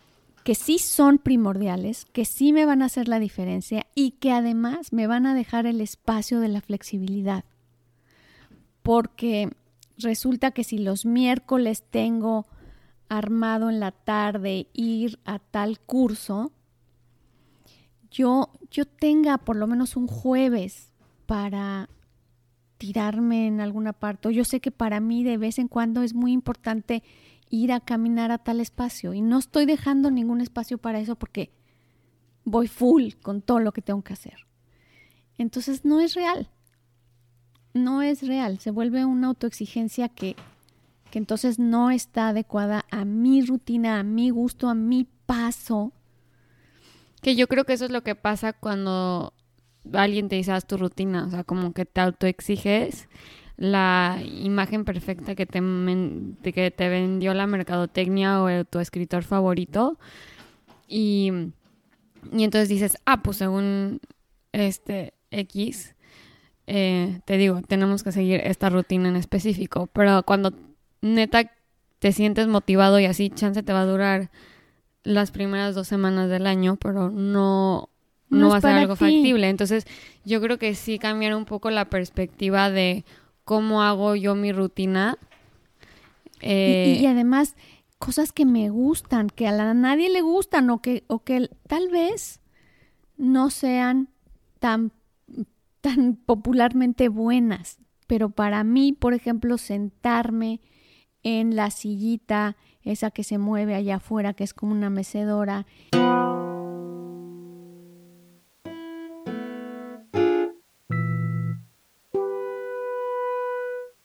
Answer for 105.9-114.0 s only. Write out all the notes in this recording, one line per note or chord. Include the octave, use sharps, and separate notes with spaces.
F3 B3 F#5
E4
A3 B3
D4 F4 G#4 A4
A#2 E3 E6 B6
G4 B4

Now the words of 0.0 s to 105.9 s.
que sí son primordiales, que sí me van a hacer la diferencia y que además me van a dejar el espacio de la flexibilidad. Porque resulta que si los miércoles tengo armado en la tarde ir a tal curso, yo, yo tenga por lo menos un jueves para tirarme en alguna parte. yo sé que para mí de vez en cuando es muy importante ir a caminar a tal espacio y no estoy dejando ningún espacio para eso porque voy full con todo lo que tengo que hacer. Entonces no es real. No es real. Se vuelve una autoexigencia que, que entonces no está adecuada a mi rutina, a mi gusto, a mi paso. Que yo creo que eso es lo que pasa cuando alguien te dice, haz tu rutina, o sea, como que te autoexiges la imagen perfecta que te, que te vendió la mercadotecnia o tu escritor favorito. Y, y entonces dices, ah, pues según este X, eh, te digo, tenemos que seguir esta rutina en específico. Pero cuando neta te sientes motivado y así, chance te va a durar las primeras dos semanas del año, pero no no, va a ser algo factible. Entonces, yo creo que sí cambiar un poco la perspectiva de cómo hago yo mi rutina. y, eh, además, cosas que me gustan, que a, nadie le gustan o que, o que tal vez no sean tan, tan popularmente buenas. Pero para mí, por ejemplo, sentarme en la sillita, esa que se mueve allá afuera, que es como una mecedora,